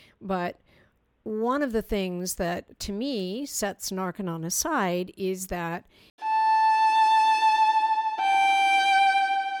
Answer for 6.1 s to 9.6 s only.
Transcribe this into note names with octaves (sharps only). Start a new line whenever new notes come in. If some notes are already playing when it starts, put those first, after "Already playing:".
A5
G5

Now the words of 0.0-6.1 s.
but one of the things that to me sets Narconon aside is that